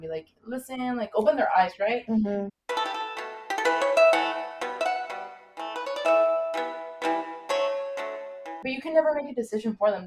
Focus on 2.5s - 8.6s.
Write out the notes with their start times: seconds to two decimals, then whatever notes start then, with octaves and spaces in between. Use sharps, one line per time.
2.69 B2 A3 B4
2.77 A4
2.86 G4
2.94 A4
3.17 B2 A3
3.50 G4
3.58 A4
3.65 E3 A3 B4
3.82 C#5
3.97 E5
4.13 E3 A3 F#5
4.61 B2 G3 B3
4.81 E5
4.86 F#5
5.10 B2 G3
5.57 E3 A3
5.76 B4
5.86 C#5
5.96 D5
6.05 E3 A3 E5
6.54 E3 G3 B3
7.02 E3 G3 B3
7.49 D3 F#3 A3 C#5
7.97 D3 F#3 A3
8.46 E3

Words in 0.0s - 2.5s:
be like listen like open their eyes right? Mhm.